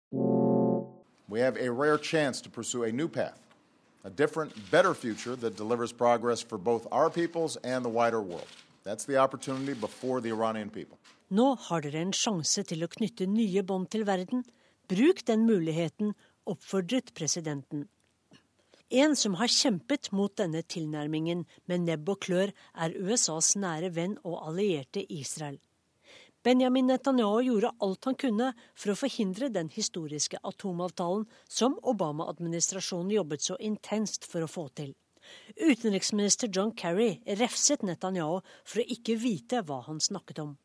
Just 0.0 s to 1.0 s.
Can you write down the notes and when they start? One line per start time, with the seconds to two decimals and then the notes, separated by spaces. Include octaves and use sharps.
0.14 C3 F3 F#3 A3